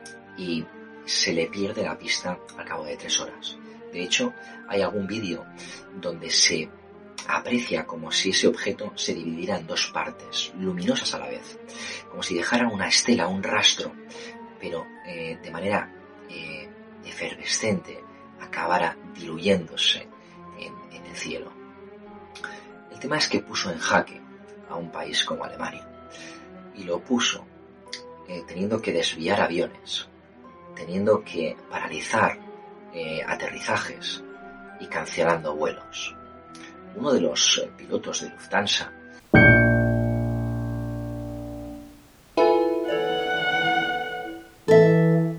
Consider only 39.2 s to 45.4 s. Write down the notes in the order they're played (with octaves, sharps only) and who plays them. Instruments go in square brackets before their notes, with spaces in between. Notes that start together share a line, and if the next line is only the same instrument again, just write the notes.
[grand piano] A#1 G6 C#7
[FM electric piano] E4 B4 [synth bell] F4 A4 G#5
[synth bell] A4 C#5 D5 [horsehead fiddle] F#5
[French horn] E3 [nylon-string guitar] A4 E5